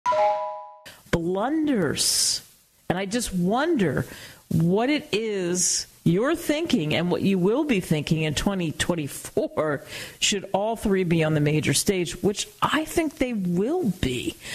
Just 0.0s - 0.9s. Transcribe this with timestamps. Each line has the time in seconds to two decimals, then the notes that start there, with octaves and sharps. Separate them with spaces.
0.06 B5
0.12 D#5
0.18 G#5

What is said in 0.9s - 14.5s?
blunders? And I just wonder what it is you're thinking and what you will be thinking in 2024 should all three be on the major stage, which I think they will be.